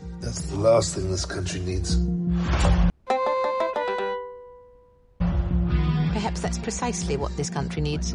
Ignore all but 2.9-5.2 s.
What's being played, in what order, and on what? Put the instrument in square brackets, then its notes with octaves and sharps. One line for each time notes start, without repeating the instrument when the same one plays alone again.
[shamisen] C4 [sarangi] C5
[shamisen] D4
D4
E4
[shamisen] D4 [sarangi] B4
[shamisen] G3
G3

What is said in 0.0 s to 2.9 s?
That's the last thing this country needs.